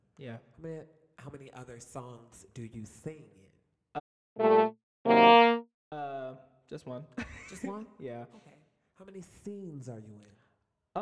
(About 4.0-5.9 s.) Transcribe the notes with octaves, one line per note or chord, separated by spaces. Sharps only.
A#2 G3 A3
C3 D#3 F#3 A#3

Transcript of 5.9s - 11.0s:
Uh, just one. Just one. yeah. Okay. How many scenes are you in?